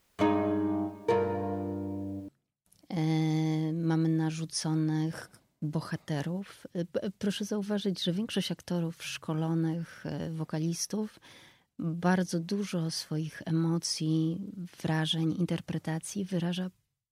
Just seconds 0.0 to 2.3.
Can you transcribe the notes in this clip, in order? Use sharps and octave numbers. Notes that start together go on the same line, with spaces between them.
G2 G#3 D#4
G2 F4 A#4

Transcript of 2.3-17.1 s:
E, mamy narzuconych bohaterów. Proszę zauważyć, że większość aktorów szkolonych, wokalistów bardzo dużo swoich emocji, wrażeń, interpretacji wyraża